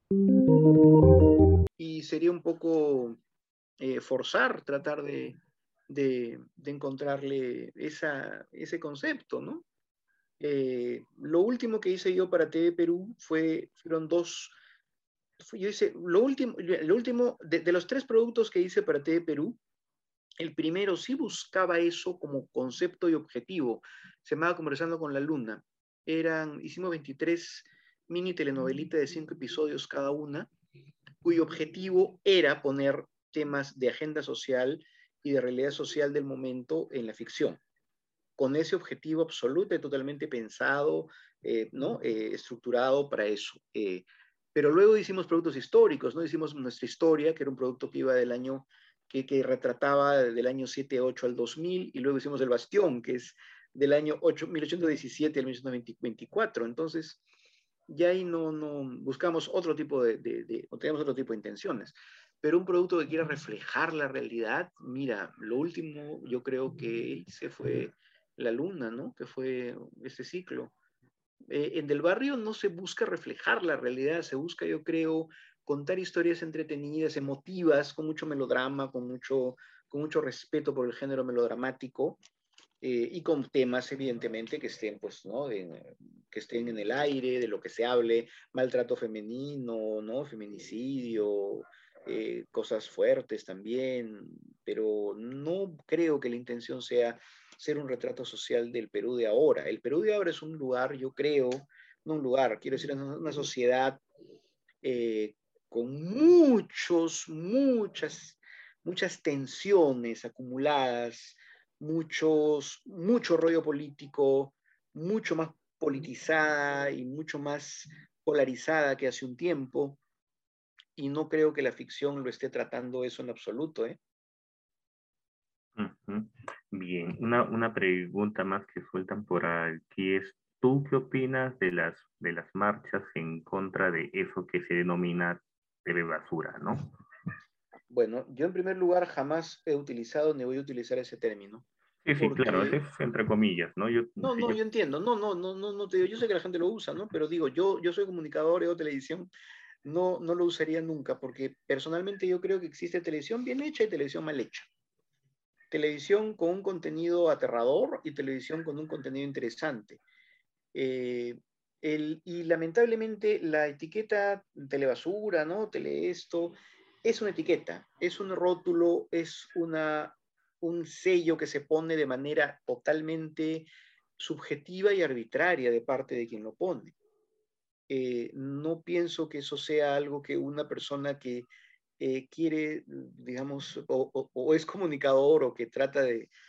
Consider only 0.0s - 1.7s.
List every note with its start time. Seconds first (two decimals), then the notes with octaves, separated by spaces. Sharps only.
0.11 G3
0.28 C4
0.47 D#3 A#4
0.65 D#4
0.75 A#4
0.84 D#3
1.02 F2 G4 C5
1.20 D#4 A#4
1.39 F2 G4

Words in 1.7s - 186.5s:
sería un poco eh, forzar, tratar de, encontrarle esa, ese concepto, ¿no? Eh, lo último que hice yo para TV Perú fue, fueron dos, yo hice, lo último, lo último de, los tres productos que hice para TV Perú, el primero sí buscaba eso como concepto y objetivo, se llamaba Conversando con la Luna, eran, hicimos 23 mini telenovelita de cinco episodios cada una, cuyo objetivo era poner temas de agenda social y de realidad social del momento en la ficción, con ese objetivo absoluto y totalmente pensado, eh, ¿no? Eh, estructurado para eso. Eh, pero luego hicimos productos históricos, ¿no? Hicimos nuestra historia, que era un producto que iba del año, que, que retrataba del año 7-8 al 2000, y luego hicimos El Bastión, que es del año 8, 1817 al 1824. Entonces, y ahí no, no buscamos otro tipo de, de, tenemos otro tipo de intenciones. Pero un producto que quiera reflejar la realidad, mira, lo último yo creo que hice fue La Luna, ¿no? Que fue este ciclo. Eh, en Del Barrio no se busca reflejar la realidad, se busca, yo creo, contar historias entretenidas, emotivas, con mucho melodrama, con mucho, con mucho respeto por el género melodramático, eh, y con temas, evidentemente, que estén, pues, ¿no? que estén en el aire, de lo que se hable, maltrato femenino, ¿no? Feminicidio, eh, cosas fuertes también, pero no creo que la intención sea ser un retrato social del Perú de ahora. El Perú de ahora es un lugar, yo creo, no un lugar, quiero decir, una sociedad eh, con muchos, muchas, muchas tensiones acumuladas, muchos, mucho rollo político, mucho más politizada y mucho más polarizada que hace un tiempo. Y no creo que la ficción lo esté tratando eso en absoluto. ¿eh? Bien, una, una, pregunta más que sueltan por aquí es, ¿tú qué opinas de las, de las marchas en contra de eso que se denomina TV basura, no? Bueno, yo en primer lugar jamás he utilizado ni voy a utilizar ese término. Sí, sí, claro, es entre comillas, ¿no? Yo, no, no, yo... entiendo, no, no, no, no, no te digo, yo sé que la gente lo usa, ¿no? Pero digo, yo, yo soy comunicador de televisión, no, no lo usaría nunca, porque personalmente yo creo que existe televisión bien hecha y televisión mal hecha. Televisión con un contenido aterrador y televisión con un contenido interesante. Eh, y lamentablemente la etiqueta telebasura, ¿no? Tele esto, es una etiqueta, es un rótulo, es una, un sello que se pone de manera totalmente subjetiva y arbitraria de parte de quien lo pone. Eh, no pienso que eso sea algo que una persona que eh, quiere, digamos, o, es comunicador o que trata de,